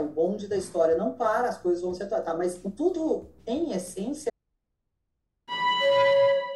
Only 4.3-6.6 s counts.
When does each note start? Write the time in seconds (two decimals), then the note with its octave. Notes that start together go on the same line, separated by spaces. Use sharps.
5.49 B5
5.81 C#5